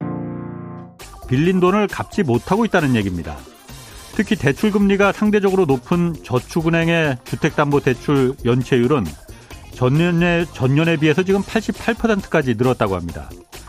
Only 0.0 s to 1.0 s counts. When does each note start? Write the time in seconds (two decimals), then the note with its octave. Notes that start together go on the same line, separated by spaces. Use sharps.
0.01 F2 A#2 D3 F3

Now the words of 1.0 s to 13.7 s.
빌린 돈을 갚지 못하고 있다는 얘기입니다. 특히 대출 금리가 상대적으로 높은 저축은행의 주택담보대출 연체율은 전년에 전년에 비해서 지금 88%까지 늘었다고 합니다.